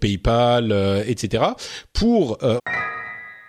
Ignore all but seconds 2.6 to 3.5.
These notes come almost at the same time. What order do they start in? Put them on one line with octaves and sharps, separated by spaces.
A#6 D7 B6 D#6 G#6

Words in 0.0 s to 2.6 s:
PayPal, euh, etc. pour euh,